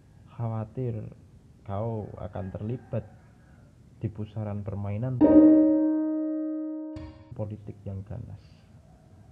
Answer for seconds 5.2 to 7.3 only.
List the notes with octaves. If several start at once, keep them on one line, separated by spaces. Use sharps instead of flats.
D#4 C#5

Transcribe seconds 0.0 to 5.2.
Khawatir kau akan terlibat di pusaran permainan